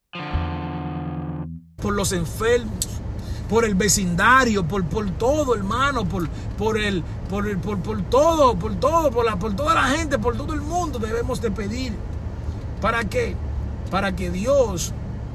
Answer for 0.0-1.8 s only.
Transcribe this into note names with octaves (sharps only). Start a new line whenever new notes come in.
D3 F3
E2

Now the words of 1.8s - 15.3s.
por los enfermos, por el vecindario, por, por todo, hermano, por, por, el, por, el, por, por todo, por todo, por, la, por toda la gente, por todo el mundo debemos de pedir. ¿Para qué? Para que Dios